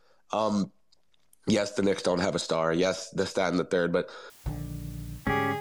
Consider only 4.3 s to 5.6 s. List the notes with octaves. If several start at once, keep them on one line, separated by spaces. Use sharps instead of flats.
A#1 D3 D#3
G#2 D3 G3 C#4 G4 G#4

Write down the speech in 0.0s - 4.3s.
Um, yes, the Knicks don't have a star. Yes, the stat and the third, but